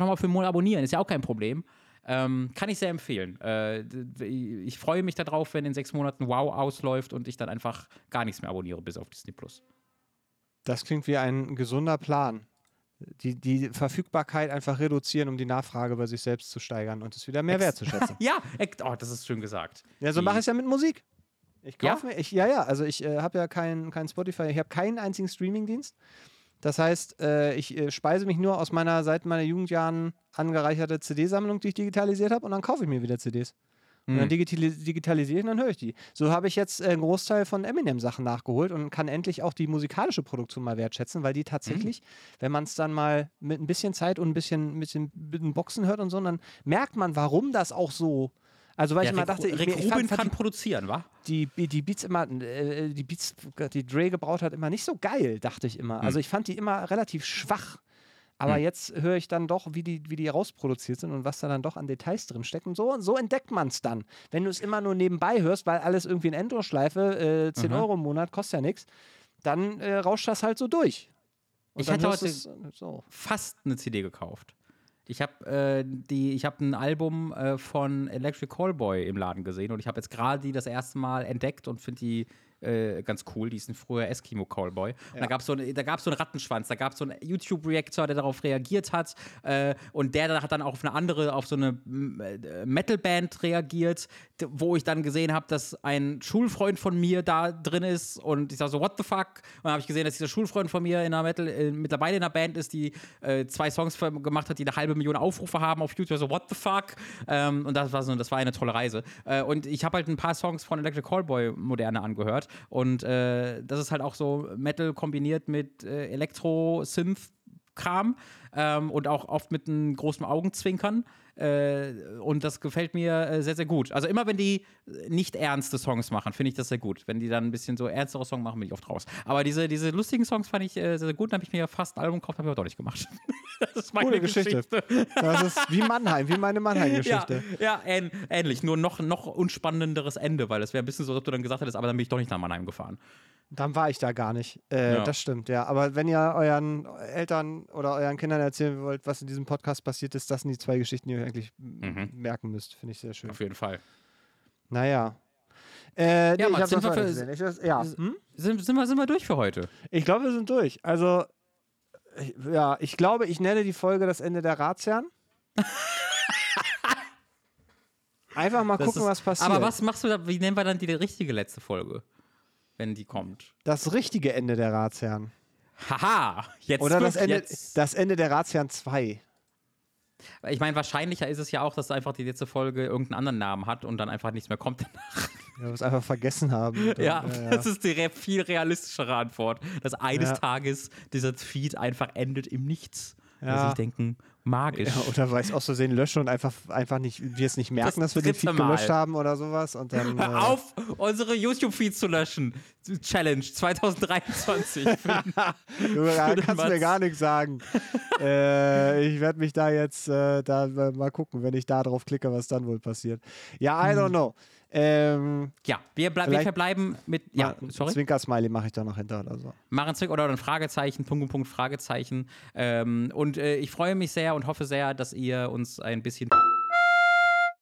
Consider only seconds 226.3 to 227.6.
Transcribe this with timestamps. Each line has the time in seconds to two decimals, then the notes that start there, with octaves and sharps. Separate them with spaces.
226.32 E6
226.72 F5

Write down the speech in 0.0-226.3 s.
nochmal für einen Monat abonnieren, ist ja auch kein Problem. Ähm, kann ich sehr empfehlen. Äh, ich freue mich darauf, wenn in sechs Monaten Wow ausläuft und ich dann einfach gar nichts mehr abonniere, bis auf Disney Plus. Das klingt wie ein gesunder Plan. Die, die Verfügbarkeit einfach reduzieren, um die Nachfrage bei sich selbst zu steigern und es wieder mehr wertzuschätzen. ja, oh, das ist schön gesagt. Ja, so mache ich es ja mit Musik. Ich kaufe ja? mir, ich, ja, ja, also ich äh, habe ja keinen kein Spotify, ich habe keinen einzigen Streamingdienst. Das heißt, äh, ich äh, speise mich nur aus meiner seit meiner Jugendjahren angereicherte CD-Sammlung, die ich digitalisiert habe, und dann kaufe ich mir wieder CDs. Und dann mhm. digitalis digitalisiere ich und dann höre ich die. So habe ich jetzt einen Großteil von Eminem-Sachen nachgeholt und kann endlich auch die musikalische Produktion mal wertschätzen, weil die tatsächlich, mhm. wenn man es dann mal mit ein bisschen Zeit und ein bisschen mit den, Boxen hört und so, dann merkt man, warum das auch so also weil ja, ich mal dachte, Rick ich, ich Rubin fand, kann die, produzieren, wa? Die, die Beats immer, äh, die Beats, die Dre gebraut hat, immer nicht so geil, dachte ich immer. Also hm. ich fand die immer relativ schwach. Aber hm. jetzt höre ich dann doch, wie die, wie die rausproduziert sind und was da dann doch an Details drin steckt. Und so, und so entdeckt man es dann. Wenn du es immer nur nebenbei hörst, weil alles irgendwie in Endlosschleife, äh, 10 mhm. Euro im Monat, kostet ja nichts, dann äh, rauscht das halt so durch. Und ich hatte heute so. fast eine CD gekauft. Ich habe äh, die, ich habe ein Album äh, von Electric Callboy im Laden gesehen und ich habe jetzt gerade die das erste Mal entdeckt und finde die äh, ganz cool. Die ist ein früher Eskimo Callboy. Ja. da gab es so, da gab's so einen Rattenschwanz, da gab es so einen YouTube-Reactor, der darauf reagiert hat. Äh, und der hat dann auch auf eine andere, auf so eine äh, Metal-Band reagiert, wo ich dann gesehen habe, dass ein Schulfreund von mir da drin ist. Und ich sag so, what the fuck? Und dann habe ich gesehen, dass dieser Schulfreund von mir in einer Metal, äh, mittlerweile in einer Band ist, die äh, zwei Songs gemacht hat, die eine halbe Million Aufrufe haben auf YouTube. So, what the fuck? Ähm, und das war so, das war eine tolle Reise. Und ich habe halt ein paar Songs von Electric Callboy Moderne angehört. Und äh, das ist halt auch so Metal kombiniert mit äh, Elektro-Synth. Kram ähm, und auch oft mit einem großen Augenzwinkern. Äh, und das gefällt mir äh, sehr, sehr gut. Also immer wenn die nicht ernste Songs machen, finde ich das sehr gut. Wenn die dann ein bisschen so ernstere Songs machen, bin ich oft raus. Aber diese, diese lustigen Songs fand ich äh, sehr, sehr gut. Dann habe ich mir fast ein Album gekauft, habe ich aber doch nicht gemacht. das ist meine Coole Geschichte. Geschichte. Das ist wie Mannheim, wie meine Mannheim-Geschichte. Ja, ja ähn, ähnlich. Nur noch, noch unspannenderes Ende, weil es wäre ein bisschen so, als ob du dann gesagt hättest, aber dann bin ich doch nicht nach Mannheim gefahren. Dann war ich da gar nicht. Äh, ja. Das stimmt, ja. Aber wenn ihr euren Eltern oder euren Kindern erzählen wollt, was in diesem Podcast passiert ist, das sind die zwei Geschichten, die ihr eigentlich mhm. merken müsst. Finde ich sehr schön. Auf jeden Fall. Naja. Äh, nee, ja, Mann, sind, wir für, ich, ja. Hm? sind, sind, wir, sind wir durch für heute? Ich glaube, wir sind durch. Also, ja, ich glaube, ich nenne die Folge das Ende der Ratsherren. Einfach mal das gucken, ist, was passiert. Aber was machst du da? Wie nennen wir dann die richtige letzte Folge? Wenn die kommt. Das richtige Ende der Ratsherren. Haha, jetzt Oder das Ende, jetzt. das Ende der Ratsherren 2. Ich meine, wahrscheinlicher ist es ja auch, dass einfach die letzte Folge irgendeinen anderen Namen hat und dann einfach nichts mehr kommt danach. Ja, wir es einfach vergessen haben. Dann, ja, ja, das ist die viel realistischere Antwort, dass eines ja. Tages dieser Tweet einfach endet im Nichts. Ja. Dass ich denken, magisch. Ja, oder weil ich es aus Versehen lösche und einfach, einfach nicht, wir es nicht merken, das dass wir den Feed mal. gelöscht haben oder sowas. Und dann, Hör äh, auf, unsere YouTube-Feeds zu löschen. Challenge 2023. du kannst mir gar nichts sagen. äh, ich werde mich da jetzt äh, da mal gucken, wenn ich da drauf klicke, was dann wohl passiert. Ja, I don't hm. know. Ähm, ja, wir, wir verbleiben mit. Ja, sorry. Zwinker-Smiley mache ich da noch hinter oder so. Machen Zwinker oder ein Fragezeichen, Punkt, Punkt, Fragezeichen. Ähm, und äh, ich freue mich sehr und hoffe sehr, dass ihr uns ein bisschen